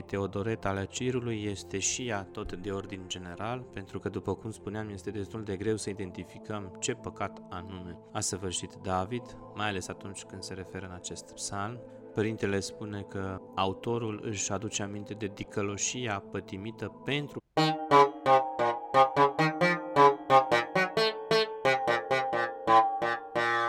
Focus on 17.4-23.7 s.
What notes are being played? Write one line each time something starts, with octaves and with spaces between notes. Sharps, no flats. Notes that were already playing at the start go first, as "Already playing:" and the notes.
D#3
C#3
C3
A#2
C3
C#3
D#3
F3
C#3
C3
A#2
F#3
A3
A3
C3
A#2
C3
A#2
A2
A#2
A#2